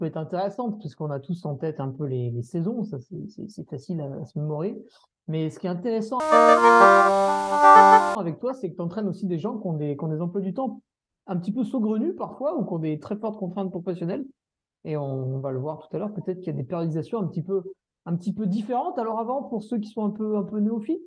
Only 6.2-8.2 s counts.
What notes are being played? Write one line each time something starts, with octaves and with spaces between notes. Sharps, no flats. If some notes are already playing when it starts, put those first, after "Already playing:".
Already playing: D#4
A#3 D5
D5
F4
A#4
G3 G4
G3
D4
D4
G4
G3 A4
A4
F4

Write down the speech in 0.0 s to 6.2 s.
être intéressante puisqu'on a tous en tête un peu les, saisons, ça c'est facile à, se mémorer. Mais ce qui est intéressant